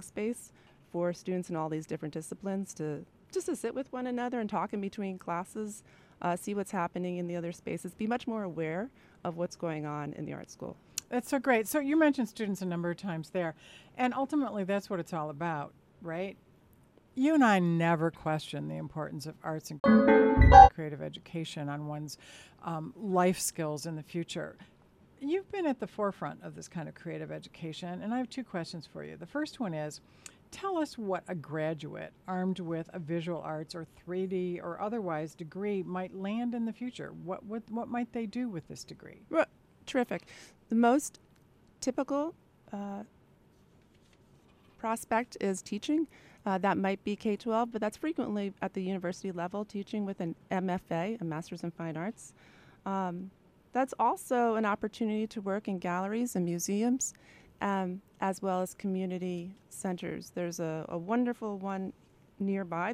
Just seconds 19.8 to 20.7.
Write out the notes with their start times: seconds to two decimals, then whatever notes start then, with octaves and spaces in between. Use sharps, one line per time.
19.84 A3 C4 C#5
20.08 C4 C#4 A4
20.37 G#1 D2 B6
20.52 B4 C#5 G5 G#5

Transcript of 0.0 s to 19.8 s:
space for students in all these different disciplines to just to sit with one another and talk in between classes, uh, see what's happening in the other spaces, be much more aware of what's going on in the art school. That's so great. So you mentioned students a number of times there, and ultimately that's what it's all about, right? You and I never question the importance of arts and